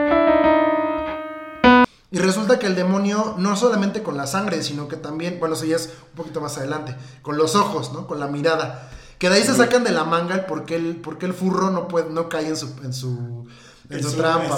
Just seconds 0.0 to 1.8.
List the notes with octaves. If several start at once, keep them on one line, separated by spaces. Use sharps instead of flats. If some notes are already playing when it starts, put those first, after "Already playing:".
Already playing: D4
E4
D#4
D#4
B3